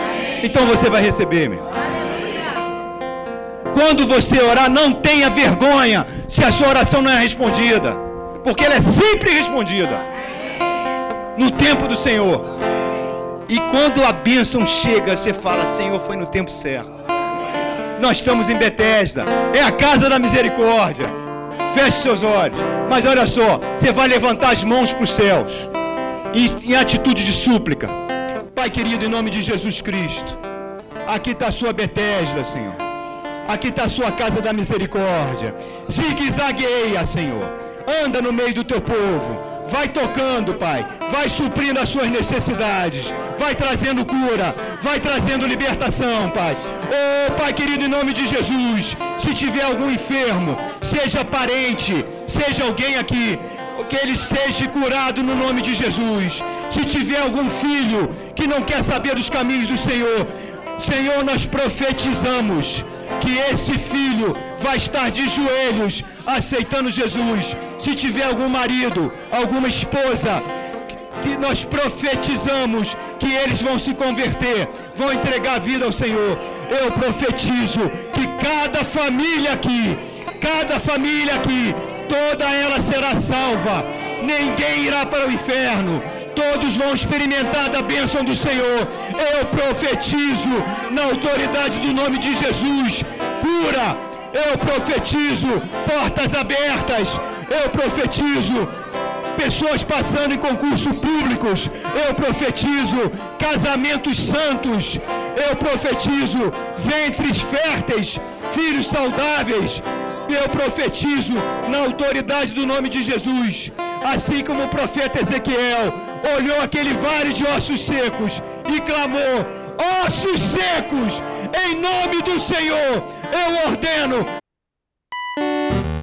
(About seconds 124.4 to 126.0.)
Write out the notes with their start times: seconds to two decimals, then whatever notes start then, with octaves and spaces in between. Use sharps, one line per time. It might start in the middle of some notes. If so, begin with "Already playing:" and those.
125.12 B5
125.37 D4 F#4
125.70 D#2 B2 G3
125.84 D#2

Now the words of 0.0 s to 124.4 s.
Então você vai receber, meu. Quando você orar, não tenha vergonha se a sua oração não é respondida, porque ela é sempre respondida no tempo do Senhor. E quando a bênção chega, você fala: Senhor, foi no tempo certo. Nós estamos em Betesda, é a casa da misericórdia. Feche seus olhos, mas olha só, você vai levantar as mãos para os céus, em, em atitude de súplica. Pai querido, em nome de Jesus Cristo. Aqui está a sua Betesda, Senhor. Aqui está a sua casa da misericórdia. Zigue-zagueia, Senhor. Anda no meio do teu povo. Vai tocando, Pai. Vai suprindo as suas necessidades. Vai trazendo cura. Vai trazendo libertação, Pai. Oh, Pai querido, em nome de Jesus. Se tiver algum enfermo, seja parente, seja alguém aqui, que ele seja curado no nome de Jesus. Se tiver algum filho que não quer saber dos caminhos do Senhor, Senhor, nós profetizamos que esse filho vai estar de joelhos aceitando Jesus. Se tiver algum marido, alguma esposa, que nós profetizamos que eles vão se converter, vão entregar a vida ao Senhor. Eu profetizo que cada família aqui, cada família aqui, toda ela será salva. Ninguém irá para o inferno todos vão experimentar da bênção do Senhor. Eu profetizo na autoridade do nome de Jesus, cura. Eu profetizo portas abertas. Eu profetizo pessoas passando em concursos públicos. Eu profetizo casamentos santos. Eu profetizo ventres férteis, filhos saudáveis. Eu profetizo na autoridade do nome de Jesus, assim como o profeta Ezequiel olhou aquele vale de ossos secos e clamou: Ossos secos, em nome do Senhor, eu ordeno,